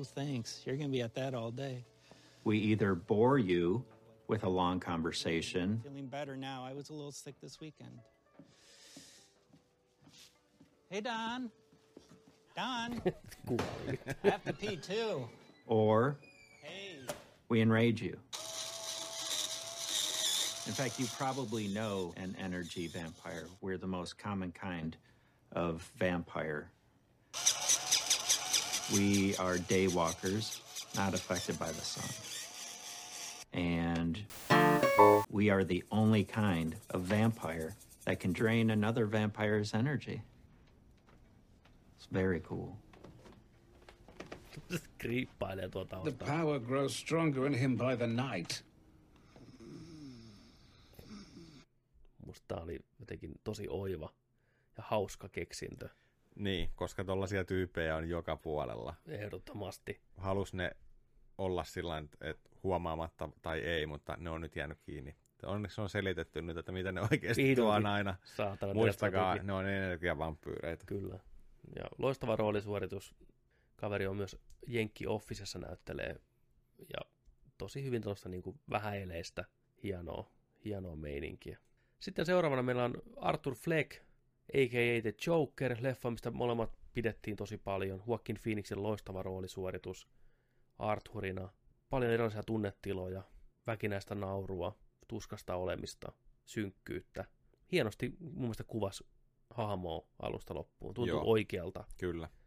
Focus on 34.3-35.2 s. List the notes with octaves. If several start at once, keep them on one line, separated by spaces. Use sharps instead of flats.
D3 F3 A3
C#5
G#2 A5 B5 C#6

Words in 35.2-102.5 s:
we are the only kind of vampire that can drain another vampire's energy. It's very cool. The power grows stronger in him by the night. Musta tää oli jotenkin tosi oiva ja hauska keksintö. Niin, koska tollaisia tyyppejä on joka puolella. Ehdottomasti. Halus ne olla sillä että huomaamatta tai ei, mutta ne on nyt jäänyt kiinni. Onneksi on selitetty nyt, että mitä ne oikeasti Vihdoinkin. tuon aina. Saatana, Muistakaa, ne on energiavampyyreitä. Kyllä. Ja loistava roolisuoritus. Kaveri on myös Jenkki Officessa näyttelee ja tosi hyvin tuosta niin vähäileistä hienoa, hienoa meininkiä. Sitten seuraavana meillä on Arthur Fleck, a.k.a. The Joker, leffa, mistä molemmat pidettiin tosi paljon. Joaquin Phoenixin loistava roolisuoritus Arthurina. Paljon erilaisia tunnetiloja, väkinäistä naurua, tuskasta olemista, synkkyyttä. Hienosti mun mielestä kuvas hahmoa alusta loppuun. Tuntuu Joo, oikealta. Kyllä.